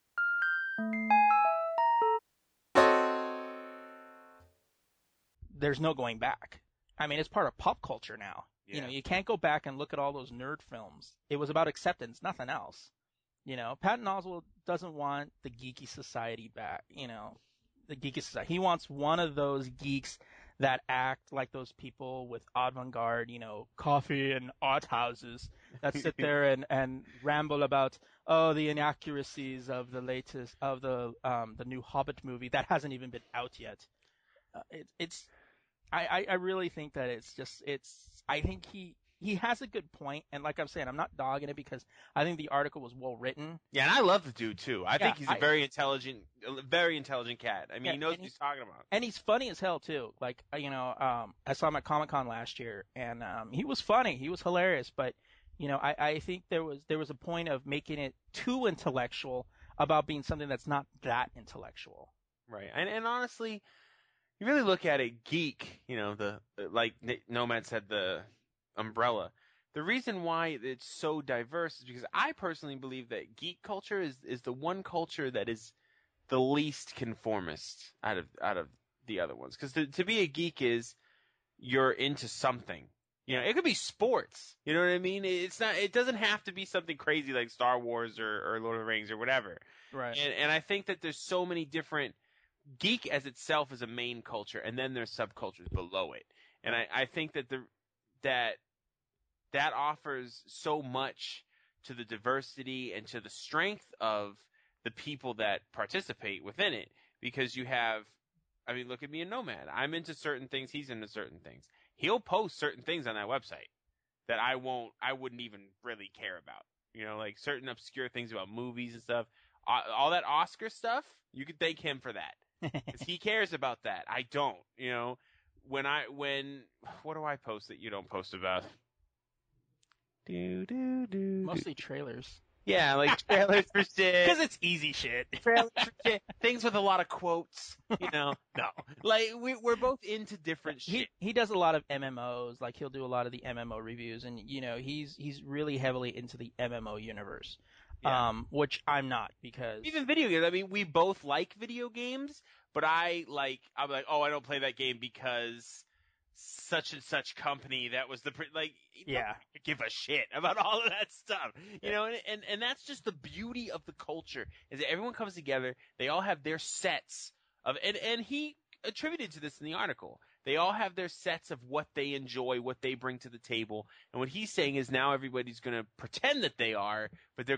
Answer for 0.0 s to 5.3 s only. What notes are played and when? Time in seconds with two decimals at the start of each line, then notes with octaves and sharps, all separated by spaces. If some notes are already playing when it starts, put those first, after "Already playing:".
0.18 F6
0.42 G6
0.78 A3
0.93 C7
1.10 G#5
1.31 E6
1.45 E5
1.78 A#5
2.02 A4
2.75 C4 F#4 A4 C#5 D#5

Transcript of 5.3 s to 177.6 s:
there's no going back. I mean, it's part of pop culture now. You know, you can't go back and look at all those nerd films. It was about acceptance, nothing else. You know, Patton Oswalt doesn't want the geeky society back. You know, the geeky society. He wants one of those geeks that act like those people with avant-garde, you know, coffee and art houses that sit there and, and ramble about, oh, the inaccuracies of the latest, of the, um, the new Hobbit movie that hasn't even been out yet. Uh, it, it's, I, I, I really think that it's just, it's, I think he, he has a good point, and like I'm saying, I'm not dogging it because I think the article was well written. Yeah, and I love the dude too. I Yeah, think he's a I- very intelligent, very intelligent cat. I mean, Yeah, he knows what he's talking about. and he's funny as hell too. Like uh, you know, um, I saw him at Comic Con last year, and um, he was funny. He was hilarious. But you know, I, I think there was there was a point of making it too intellectual about being something that's not that intellectual. Right. And and honestly, you really look at it, geek. You know, the like Nomad said, the umbrella. The reason why it's so diverse is because I personally believe that geek culture is is the one culture that is the least conformist out of out of the other ones. Because to, to be a geek is you're into something. You know, it could be sports. You know what I mean? It's not. It doesn't have to be something crazy like Star Wars or, or Lord of the Rings or whatever. Right. And and I think that there's so many different geek as itself is a main culture, and then there's subcultures below it. And I, I think that the that that offers so much to the diversity and to the strength of the people that participate within it because you have I mean look at me and Nomad. I'm into certain things, he's into certain things. He'll post certain things on that website that I won't I wouldn't even really care about. You know, like certain obscure things about movies and stuff. All that Oscar stuff, you could thank him for that. Cuz he cares about that. I don't, you know. When I when what do I post that you don't post about? Do do do. Mostly trailers. Yeah, like trailers for shit. Because it's easy shit. trailers for shit. Things with a lot of quotes. you know, no. Like we we're both into different he shit. he does a lot of MMOs. Like he'll do a lot of the MMO reviews, and you know he's he's really heavily into the MMO universe. Yeah. Um, which I'm not because Even video games. I mean, we both like video games, but I like. I'm like, oh, I don't play that game because such and such company that was the pre- like. Yeah. give a shit about all of that stuff. You know, and, and and that's just the beauty of the culture is that everyone comes together. They all have their sets of and and he attributed to this in the article. They all have their sets of what they enjoy, what they bring to the table. And what he's saying is now everybody's going to pretend that they are, but they're